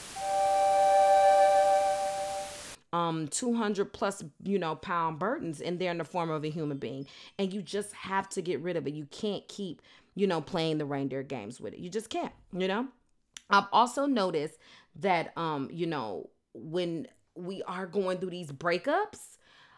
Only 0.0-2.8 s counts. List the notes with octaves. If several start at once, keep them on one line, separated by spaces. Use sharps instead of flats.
D5 G5